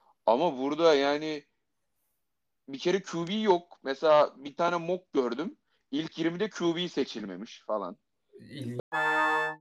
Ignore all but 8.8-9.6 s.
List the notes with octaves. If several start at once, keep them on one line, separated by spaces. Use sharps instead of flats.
D#3 A5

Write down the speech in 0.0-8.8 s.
Ama burada yani bir kere QB yok. Mesela bir tane mock gördüm. İlk 20'de QB seçilmemiş falan. İlginç